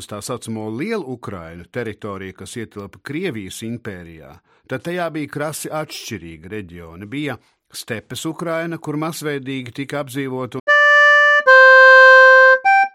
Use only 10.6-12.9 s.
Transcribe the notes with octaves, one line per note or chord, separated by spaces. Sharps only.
D5
C5
G5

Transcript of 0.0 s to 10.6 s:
uz tā saucamo lielu Ukrainu teritoriju, kas ietilpa Krievijas impērijā, tad tajā bija krasi atšķirīgi reģioni. Bija Stepes Ukraina, kur masveidīgi tika apdzīvota